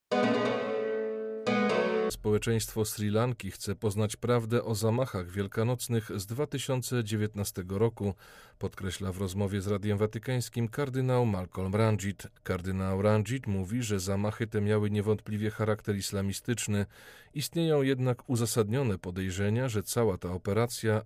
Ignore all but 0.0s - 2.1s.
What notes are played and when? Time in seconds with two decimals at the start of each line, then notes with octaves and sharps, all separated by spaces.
0.12 G#3 B3
0.23 A3 C#4
0.34 G#3 B3
0.45 A3 C#4
1.47 G#3 B3
1.69 F#3 A3